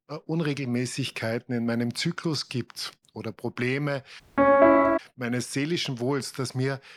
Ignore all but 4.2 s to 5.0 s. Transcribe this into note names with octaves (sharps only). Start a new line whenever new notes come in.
C#4
E4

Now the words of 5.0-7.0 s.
meines seelischen Wohls, dass mir